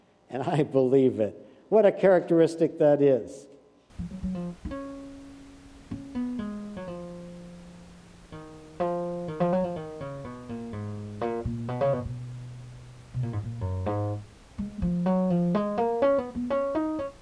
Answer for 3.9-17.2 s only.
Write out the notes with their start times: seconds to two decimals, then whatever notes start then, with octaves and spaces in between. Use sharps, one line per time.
3.99 F3
4.11 F#3
4.23 F#3
4.35 F3
4.65 D#4
4.71 C#4
5.91 C#4
6.15 B3
6.39 G#3
6.76 F#3
6.88 F3
8.32 D#3
8.80 F3
9.28 D#3
9.40 F3
9.52 F#3
9.64 F3
9.76 D#3
10.00 C#3
10.24 B2
10.49 A#2
10.73 G#2
11.21 A#2
11.45 A#2
11.68 B2
11.81 C#3
11.93 B2
12.05 B2
13.14 B2
13.23 A#2
13.33 G#2
13.43 A#2
13.61 F#2
13.86 G#2
14.58 G#3
14.82 F3
15.06 F#3
15.30 F3
15.55 G#3
15.78 A#3
16.02 C#4
16.18 B3
16.35 B3
16.50 C#4
16.75 D#4
16.99 C#4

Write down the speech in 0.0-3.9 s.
and I believe it. What a characteristic that is